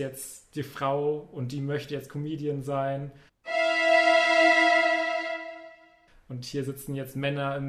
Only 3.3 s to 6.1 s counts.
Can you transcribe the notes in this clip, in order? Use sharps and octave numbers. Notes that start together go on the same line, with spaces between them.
E4 E5 F5